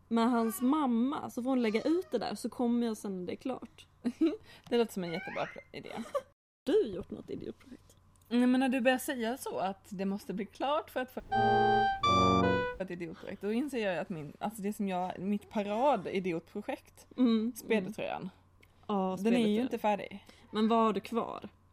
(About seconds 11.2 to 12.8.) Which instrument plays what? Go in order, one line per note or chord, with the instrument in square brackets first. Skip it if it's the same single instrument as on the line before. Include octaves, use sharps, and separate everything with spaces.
[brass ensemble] A#2 A3 G#4 [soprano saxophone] G5
[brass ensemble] F#2 A#2 [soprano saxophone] D6
[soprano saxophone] B4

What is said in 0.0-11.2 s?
med hans mamma så får hon lägga ut det där så kommer jag sen när det är klart. Det låter som en jättebra idé. Du har gjort något idiotprojekt. Nej men när du börjar säga så att det måste bli klart för att få